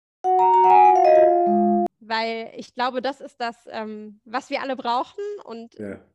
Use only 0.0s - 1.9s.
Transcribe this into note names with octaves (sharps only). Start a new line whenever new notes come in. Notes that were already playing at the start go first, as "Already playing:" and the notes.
F#4 F#5
A#5
F#4 A#5
F#5
G#5
F4 F#5
F5
D#5
F4 F5
G#3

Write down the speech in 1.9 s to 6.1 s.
weil ich glaube, das ist das, ähm, was wir alle brauchen und Ja.